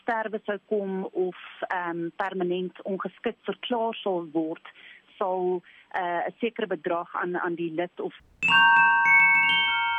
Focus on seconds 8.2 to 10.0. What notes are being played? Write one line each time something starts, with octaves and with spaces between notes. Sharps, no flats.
E7
A#5 C#6 G6 F7
E7
C#7
E7
E7
F7
G7
A#5 F6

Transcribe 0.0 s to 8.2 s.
sterwe sou kom of ehm um, permanent ongeskik verklaar sal word, sal uh, 'n sekere bedrag aan aan die lid of